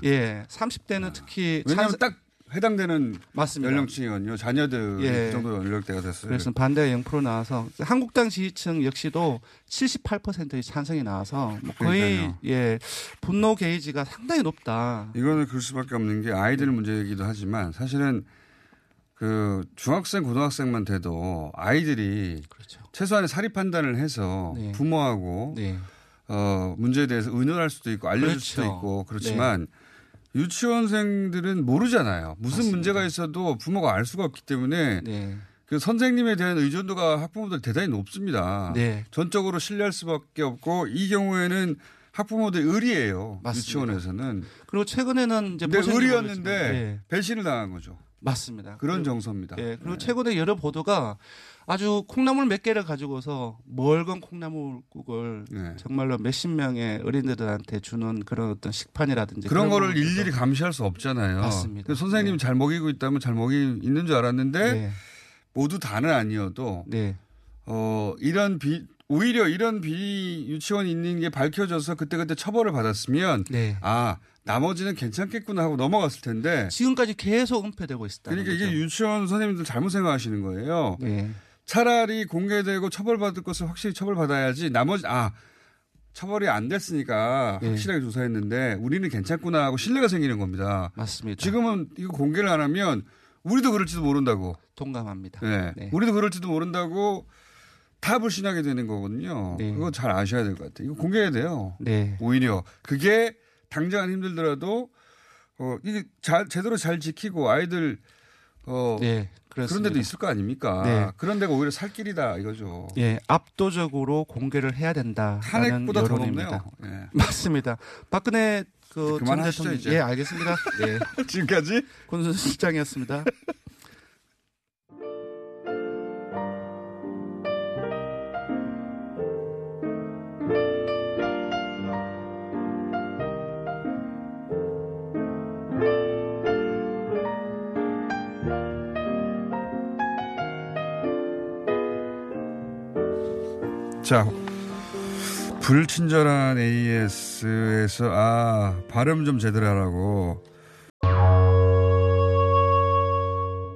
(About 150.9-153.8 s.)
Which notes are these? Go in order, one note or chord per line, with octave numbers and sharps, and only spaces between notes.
F#2 C#5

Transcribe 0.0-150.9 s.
예. 30대는 아. 특히 왜냐하면 딱 해당되는 맞습니다. 연령층이거든요. 자녀들 예. 그 정도 연령대가 됐어요. 그래서 반대가 0% 나와서 한국당 지지층 역시도 78%의 찬성이 나와서 뭐 거의 그러니까요. 예 분노 게이지가 상당히 높다. 이거는 그럴 수밖에 없는 게 아이들 문제이기도 하지만 사실은 그 중학생 고등학생만 돼도 아이들이 그렇죠. 최소한의 사립 판단을 해서 네. 부모하고 네. 어 문제에 대해서 의논할 수도 있고 알려줄 그렇죠. 수도 있고 그렇지만 네. 유치원생들은 모르잖아요. 무슨 맞습니다. 문제가 있어도 부모가 알 수가 없기 때문에 네. 그 선생님에 대한 의존도가 학부모들 대단히 높습니다. 네. 전적으로 신뢰할 수밖에 없고 이 경우에는 학부모들 의리예요. 맞습니다. 유치원에서는. 그리고 최근에는 이제 의리였는데 네. 배신을 당한 거죠. 맞습니다. 그런 정서입니다. 네. 그리고 네. 최근에 여러 보도가 아주 콩나물 몇 개를 가지고서 멀건 콩나물국을 네. 정말로 몇십 명의 어린이들한테 주는 그런 어떤 식판이라든지 그런, 그런 거를 일일이 감시할 수 없잖아요. 맞습니다. 선생님이 네. 잘 먹이고 있다면 잘 먹이 있는 줄 알았는데 네. 모두 다는 아니어도 네. 어 이런 비 오히려 이런 비 유치원이 있는 게 밝혀져서 그때그때 처벌을 받았으면 네. 아 나머지는 괜찮겠구나 하고 넘어갔을 텐데 지금까지 계속 은폐되고 있다. 그러니까 거죠. 이게 유치원 선생님들 잘못 생각하시는 거예요. 네. 차라리 공개되고 처벌받을 것을 확실히 처벌받아야지 나머지 아 처벌이 안 됐으니까 네. 확실하게 조사했는데 우리는 괜찮구나 하고 신뢰가 생기는 겁니다. 맞습니다. 지금은 이거 공개를 안 하면 우리도 그럴지도 모른다고. 동감합니다. 네. 네. 우리도 그럴지도 모른다고 다 불신하게 되는 거거든요. 네. 그거 잘 아셔야 될 것 같아요. 이거 공개해야 돼요. 네. 오히려 그게 당장은 힘들더라도 어 이게 잘 제대로 잘 지키고 아이들 어 네. 그런 데도 있을 거 아닙니까? 네. 그런 데가 오히려 살 길이다 이거죠. 예, 압도적으로 공개를 해야 된다. 탄핵보다 더 높네요. 예. 맞습니다. 박근혜 그전 대통령 이제. 예, 알겠습니다. 예. 지금까지 군수실장이었습니다. 자, 불친절한 AS에서, 아, 발음 좀 제대로 하라고,